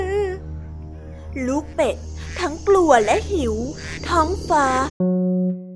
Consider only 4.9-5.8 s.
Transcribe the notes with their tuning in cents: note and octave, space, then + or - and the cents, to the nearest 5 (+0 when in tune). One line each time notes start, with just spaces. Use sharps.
F#3 -20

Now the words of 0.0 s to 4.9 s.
ลูกเป็ดทั้งกลัวและหิวท้องฟ้า